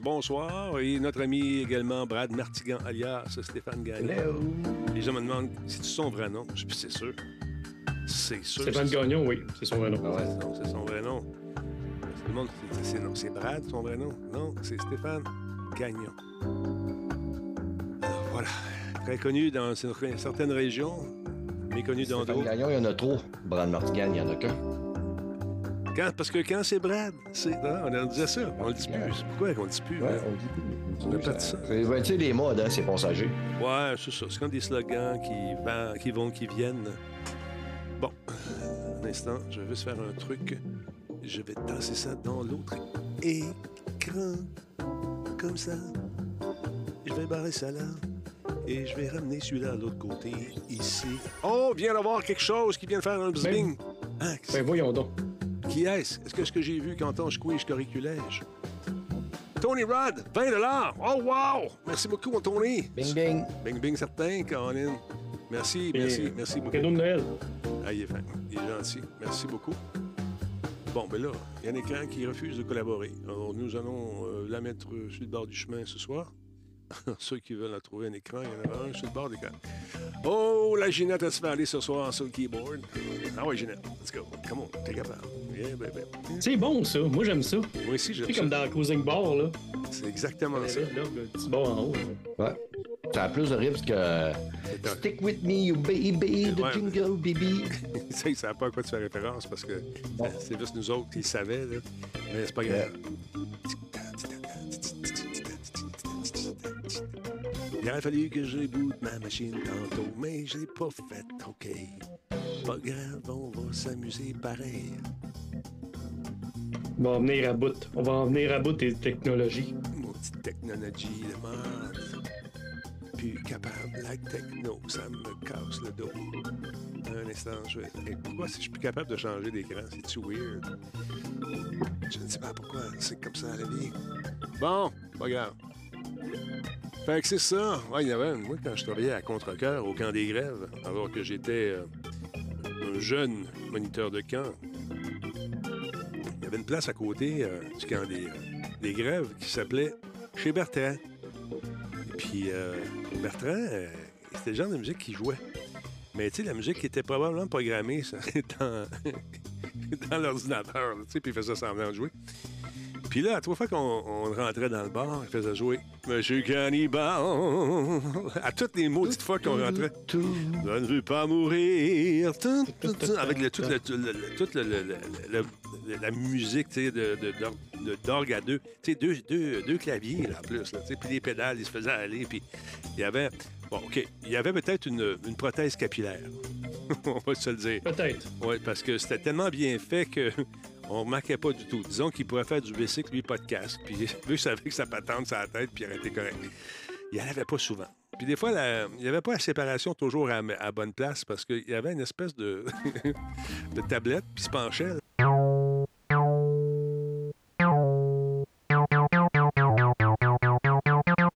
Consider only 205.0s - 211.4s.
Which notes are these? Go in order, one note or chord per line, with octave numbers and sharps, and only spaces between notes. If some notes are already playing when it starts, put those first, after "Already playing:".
B2
C#3
D3
F3
D3
C#3
D3
D3
F3
D3
C#3
A2
B2
A2
B2
B2
C#3
D3
F3
F3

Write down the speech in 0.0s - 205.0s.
Bonsoir. Et notre ami également, Brad Martigan, alias Stéphane Gagnon. Les gens me demandent si c'est son vrai nom. Je c'est sûr. C'est sûr. Stéphane Gagnon, oui, c'est son vrai nom. Ouais, non, c'est son vrai nom. Tout le monde, c'est- c'est non, c'est Brad, son vrai nom. Non, c'est Stéphane Gagnon. Alors, voilà. Très connu dans certaines régions, méconnu dans Stéphane d'autres. Gagnon, il y en a trop. Brad Martigan, il n'y en a qu'un. Quand- parce que quand c'est Brad, c'est. Non, on disait ça. On le dit plus. Pourquoi qu'on le dit plus? Ouais, hein? on dit plus. On a pas dit ça. C'est- tu sais, les modes, hein, c'est passager. Ouais, c'est ça. C'est comme des slogans qui vont, qui viennent. Instant, je vais juste faire un truc. Je vais tasser ça dans l'autre écran. Comme ça. Je vais barrer ça là. Et je vais ramener celui-là à l'autre côté, ici. Oh, vient d'avoir quelque chose qui vient de faire un bzing. Hein, Ben voyons donc. qui est-ce? Est-ce que ce que j'ai vu quand on squish curriculège? Tony Rod, 20 Oh, wow! Merci beaucoup, mon Tony. Bing, bing. Bing, bing, certain, Colin. Merci, merci, merci beaucoup. Cadeau de Noël. Ah, il est fin. Il est gentil. Merci beaucoup. Bon, ben là, il y a un écran qui refuse de collaborer. Alors, nous allons euh, la mettre sur le bord du chemin ce soir. Ceux qui veulent la trouver un écran, il y en a un sur le bord de l'écran. Oh, la Ginette, elle se fait aller ce soir sur le keyboard? Ah ouais, Ginette, let's go. Come on, t'es capable. Yeah, baby. C'est bon, ça. Moi, j'aime ça. Moi aussi, j'aime ça. comme dans Cruising Bar, là. C'est exactement ça. Là, le petit bar en haut. là. Ouais. Ça a plus de rips que Stick with me, you baby, the Ouais. jingle, baby. Tu sais, ils ne savent pas à quoi tu fais référence parce que Bon. c'est juste nous autres qui le savaient. Là. Mais c'est pas grave. Il aurait fallu que je reboot ma machine tantôt, mais je l'ai pas fait, OK. Pas grave, on va s'amuser pareil. On va en venir à bout. On va en venir à bout des technologies. Mon petit technologie de merde. Capable, la techno, ça me casse le dos. Un instant, je vais. Hey, pourquoi si je suis plus capable de changer d'écran? C'est-tu weird? Je ne sais pas pourquoi. C'est comme ça la vie. Bon, pas grave. Fait que c'est ça. Ouais, il y avait, moi, quand je travaillais à Contrecoeur, au camp des grèves, alors que j'étais euh, un jeune moniteur de camp, il y avait une place à côté euh, du camp des, euh, des grèves qui s'appelait Chez Bertrand. Puis, Bertrand, euh, c'était le genre de musique qu'il jouait. Mais tu sais, la musique était probablement programmée ça, dans, dans l'ordinateur, tu sais, puis il faisait semblant de jouer. Puis là, à trois fois qu'on on rentrait dans le bar, il faisait jouer Monsieur Cannibal. À toutes les maudites fois qu'on rentrait. Je ne veux pas mourir. Avec le, toute la musique d'orgue à deux. Tu sais, deux, deux, deux claviers là, en plus. Là, puis les pédales, ils se faisaient aller. Puis il y avait. Bon, OK. Il y avait peut-être une, une prothèse capillaire. On va se le dire. Peut-être. Oui, parce que c'était tellement bien fait que on remarquait pas du tout. Disons qu'il pourrait faire du bicycle, lui, pas de casque. Puis vu que ça avait que sa patente la tête, puis il aurait été correct. Il n'y en avait pas souvent. Puis des fois, la- il n'y avait pas la séparation toujours à, à bonne place parce qu'il y avait une espèce de, de tablette, puis il se penchait.